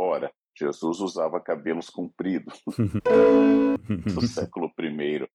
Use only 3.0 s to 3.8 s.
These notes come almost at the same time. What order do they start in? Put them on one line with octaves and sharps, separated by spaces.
B4 A3 C#4